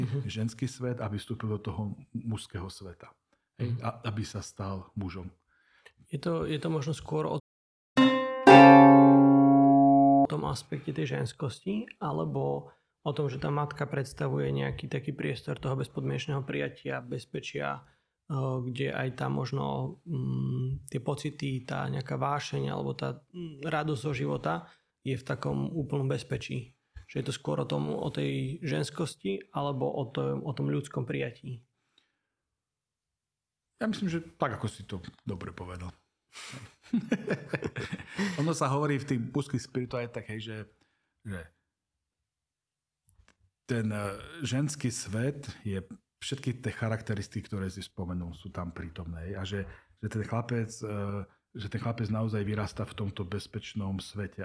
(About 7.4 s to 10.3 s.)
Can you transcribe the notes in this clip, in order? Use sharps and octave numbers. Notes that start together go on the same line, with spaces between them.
C4
C#3 G4 A4 C5